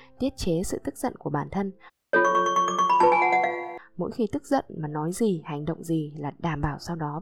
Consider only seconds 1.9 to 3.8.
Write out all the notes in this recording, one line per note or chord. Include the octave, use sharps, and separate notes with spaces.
F4 A4 C#5
C#6
C#6
C#6
C#6
D6
C#6
B5
F4 B4 A5
G#5
F#5
F#5
F5